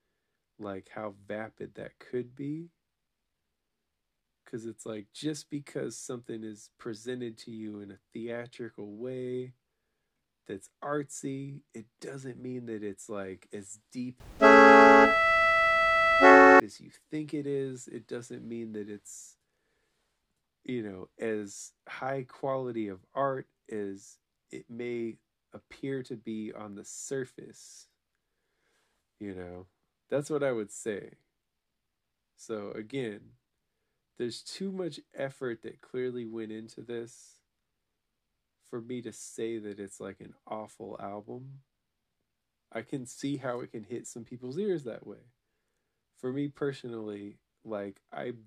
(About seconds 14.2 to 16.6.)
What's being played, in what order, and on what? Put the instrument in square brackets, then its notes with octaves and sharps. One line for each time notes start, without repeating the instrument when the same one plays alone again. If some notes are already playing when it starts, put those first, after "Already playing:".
[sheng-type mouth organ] A3 C#4 G#4 E5
C#4 F#4 A4